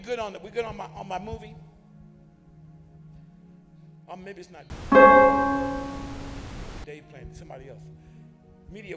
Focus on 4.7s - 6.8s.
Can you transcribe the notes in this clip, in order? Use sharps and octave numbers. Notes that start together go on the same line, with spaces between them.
C#4 C5